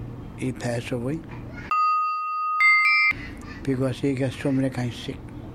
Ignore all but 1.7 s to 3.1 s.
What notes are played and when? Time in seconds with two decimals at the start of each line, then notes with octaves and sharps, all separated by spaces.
1.71 D#6
2.60 C7
2.85 D7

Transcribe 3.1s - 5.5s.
because he got so many kinds of sick.